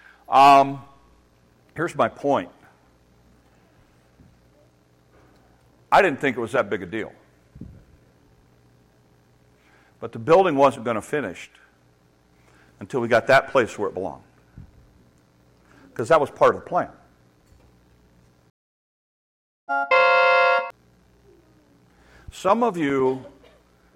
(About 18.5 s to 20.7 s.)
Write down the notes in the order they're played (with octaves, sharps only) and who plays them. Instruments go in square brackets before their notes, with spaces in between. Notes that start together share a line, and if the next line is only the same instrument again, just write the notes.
[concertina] C#4 F5
[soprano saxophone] C5 [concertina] C#5 F5 A#5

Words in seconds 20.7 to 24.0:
Some of you